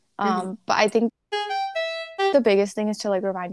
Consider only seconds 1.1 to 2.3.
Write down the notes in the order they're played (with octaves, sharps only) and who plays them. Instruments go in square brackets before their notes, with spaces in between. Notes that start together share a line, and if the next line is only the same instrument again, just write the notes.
[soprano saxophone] G#4
G5
E5
G4